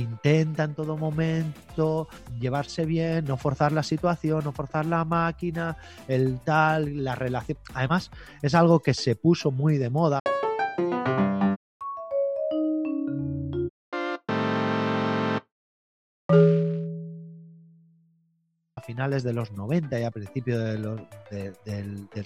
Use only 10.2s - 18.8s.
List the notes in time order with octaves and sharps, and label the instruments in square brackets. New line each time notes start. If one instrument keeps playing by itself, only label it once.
[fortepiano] C#5
A4
G5
F3
B3
C3
G2
G2
[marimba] C#6
E5
C#5
D#5
D#4
C#4
C#3
E2
F4
[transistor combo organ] D4 F4 C5
A2 D#3 G3 A3 C4
[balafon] E3 G#4